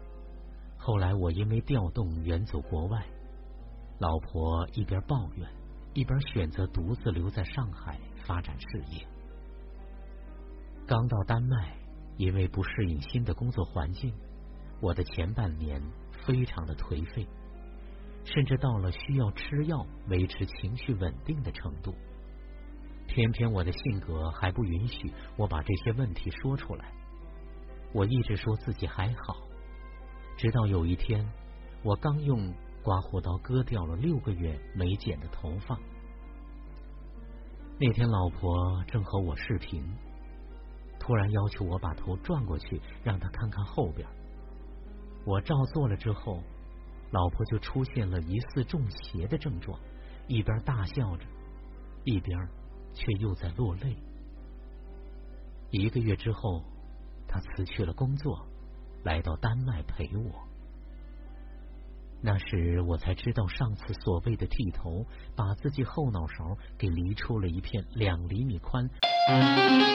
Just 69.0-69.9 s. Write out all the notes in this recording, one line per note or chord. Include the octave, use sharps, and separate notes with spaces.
F5
C3
C#4
G4
C4
G#4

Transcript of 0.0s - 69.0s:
后来我因为调动远走国外，老婆一边抱怨，一边选择独自留在上海发展事业。刚到丹麦，因为不适应新的工作环境，我的前半年非常的颓废，甚至到了需要吃药维持情绪稳定的程度。偏偏我的性格还不允许我把这些问题说出来。我一直说自己还好，直到有一天，我刚用刮胡刀割掉了六个月没剪的头发。那天，老婆正和我视频，突然要求我把头转过去，让她看看后边。我照做了之后，老婆就出现了疑似中邪的症状，一边大笑着，一边却又在落泪。一个月之后。他辞去了工作，来到丹麦陪我。那时我才知道，上次所谓的剃头，把自己后脑勺给犁出了一片两厘米宽、